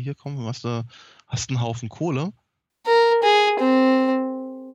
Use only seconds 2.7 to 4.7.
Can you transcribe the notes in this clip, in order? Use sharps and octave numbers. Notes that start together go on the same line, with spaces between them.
A#4
G#4
C4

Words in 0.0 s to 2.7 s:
hier komm, hast du hast einen Haufen Kohle,